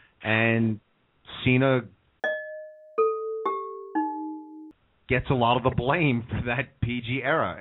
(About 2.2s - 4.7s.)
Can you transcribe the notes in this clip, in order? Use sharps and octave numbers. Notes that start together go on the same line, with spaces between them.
D#5
A4
G4
D#4